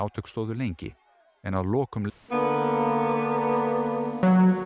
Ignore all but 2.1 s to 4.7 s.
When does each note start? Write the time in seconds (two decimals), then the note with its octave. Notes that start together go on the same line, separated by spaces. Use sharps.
2.32 D3 A#3 B3
4.23 F#3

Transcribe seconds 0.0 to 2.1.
átök stóðu lengi en að lokum